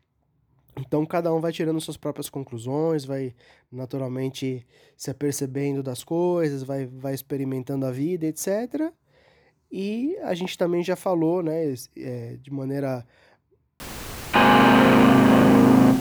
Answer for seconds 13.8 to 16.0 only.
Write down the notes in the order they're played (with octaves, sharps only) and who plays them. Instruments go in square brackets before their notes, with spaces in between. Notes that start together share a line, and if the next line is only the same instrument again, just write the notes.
[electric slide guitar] G#2 C3 A#3 F#4 C5 G#5